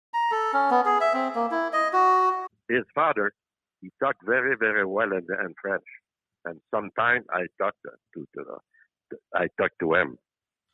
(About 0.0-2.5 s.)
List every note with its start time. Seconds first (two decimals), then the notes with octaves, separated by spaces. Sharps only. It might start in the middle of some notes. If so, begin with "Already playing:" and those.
0.14 A#5
0.31 A4
0.53 C#4
0.71 B3
0.85 G#4
1.00 E5
1.14 C4
1.35 A#3
1.51 E4
1.73 D#5
1.93 F#4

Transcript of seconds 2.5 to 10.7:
his father, he talked very, very well in, in French. And sometimes I talked to, to, I talked to him.